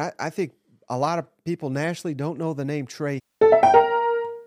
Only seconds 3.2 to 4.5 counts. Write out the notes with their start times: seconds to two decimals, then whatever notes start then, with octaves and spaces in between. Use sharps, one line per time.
3.41 A4
3.52 E5
3.63 G5
3.74 A#4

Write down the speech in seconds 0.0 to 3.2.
I, I think a lot of people nationally don't know the name Tre